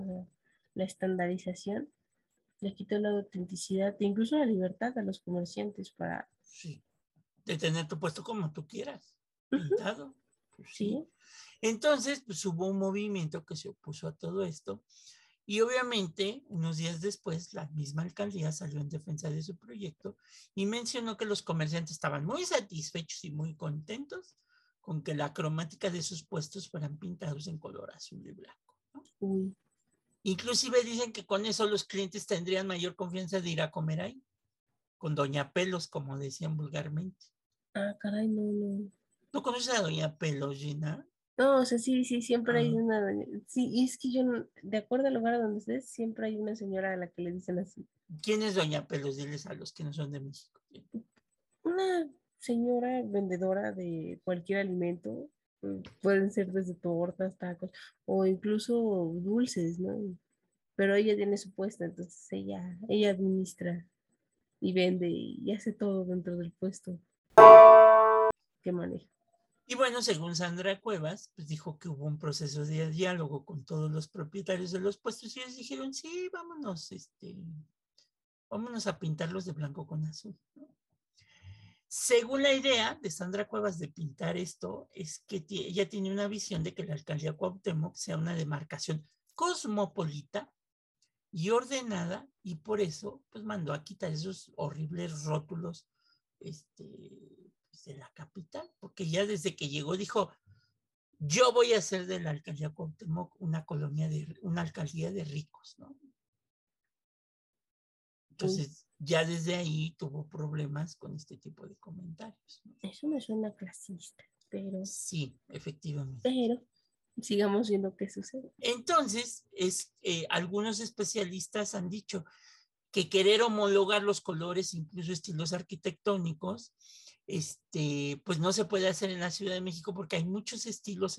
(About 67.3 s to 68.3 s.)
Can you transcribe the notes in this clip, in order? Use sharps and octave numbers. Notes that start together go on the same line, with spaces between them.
A3 B5 D6